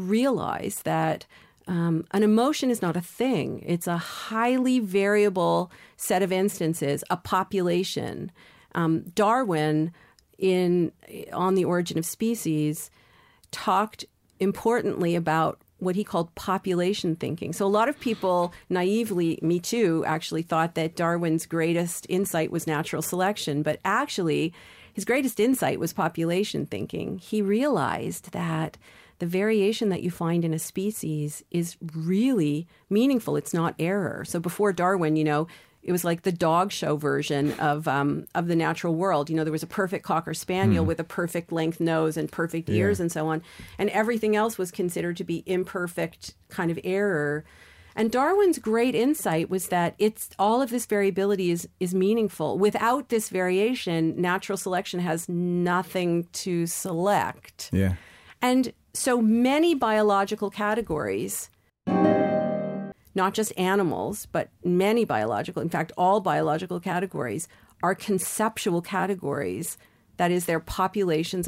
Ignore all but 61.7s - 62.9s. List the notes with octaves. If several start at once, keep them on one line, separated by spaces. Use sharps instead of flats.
F#3 C4 D4 D#4 G4
D#2 G3 C4 D#5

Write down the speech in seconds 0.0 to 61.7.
realize that um, an emotion is not a thing. It's a highly variable set of instances, a population. Um, Darwin, in on the origin of species, talked importantly about what he called population thinking. So a lot of people naively, me too, actually thought that Darwin's greatest insight was natural selection, but actually his greatest insight was population thinking. He realized that the variation that you find in a species is really meaningful. It's not error. So before Darwin, you know, it was like the dog show version of um, of the natural world. You know, there was a perfect cocker spaniel with a perfect length nose and perfect ears and so on, and everything else was considered to be imperfect kind of error. And Darwin's great insight was that it's all of this variability is is meaningful. Without this variation, natural selection has nothing to select. Yeah. And so many biological categories,